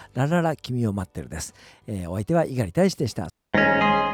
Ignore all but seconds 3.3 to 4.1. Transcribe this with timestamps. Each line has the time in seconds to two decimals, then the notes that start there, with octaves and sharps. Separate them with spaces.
3.54 G#1 G#2 C#4 A#6
3.81 G#3 G#4 C6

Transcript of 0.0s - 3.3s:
ラララ君を待ってるです、えー、お相手は猪狩大志でした。